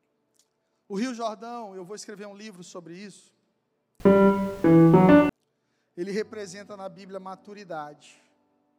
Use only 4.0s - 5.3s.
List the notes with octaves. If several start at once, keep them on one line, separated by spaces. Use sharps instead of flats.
G3
E3
F#3
D4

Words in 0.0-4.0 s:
O Rio Jordão, eu vou escrever um livro sobre isso